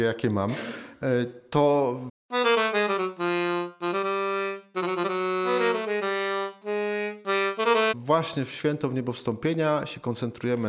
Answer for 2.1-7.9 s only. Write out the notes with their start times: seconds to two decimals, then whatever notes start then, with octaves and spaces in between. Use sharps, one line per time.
2.33 B3
2.44 A#3
2.57 A3
2.73 G#3
2.88 G3
2.98 F#3
3.19 F3
3.82 F3
3.93 G3
4.04 G3
4.76 F#3
4.82 F3
4.87 F#3
4.96 F3
5.04 G3
5.08 F#3
5.46 B3
5.60 A#3
5.74 A3
5.87 G#3
6.02 G3
6.64 G#3
7.27 G3
7.58 A3
7.65 A#3
7.74 A3